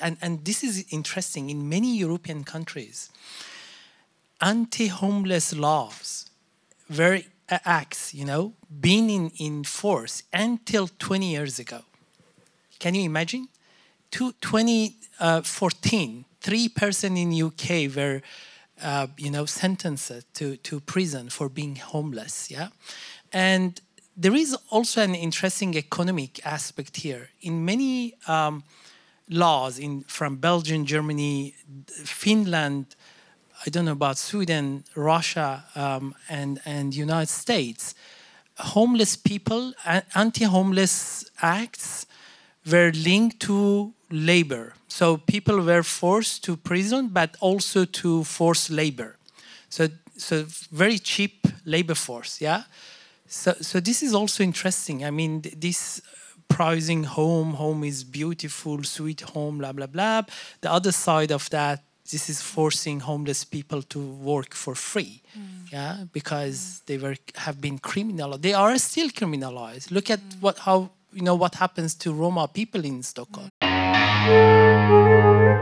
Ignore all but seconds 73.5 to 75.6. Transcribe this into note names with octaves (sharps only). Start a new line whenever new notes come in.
F#2
G#2
A4
G#4
A4
G#4
A4
C5